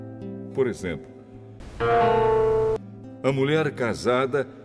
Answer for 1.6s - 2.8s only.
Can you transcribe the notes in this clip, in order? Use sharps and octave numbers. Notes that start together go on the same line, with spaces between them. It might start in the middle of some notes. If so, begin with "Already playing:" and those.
A#2
B2
A3
B2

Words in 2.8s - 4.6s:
a mulher casada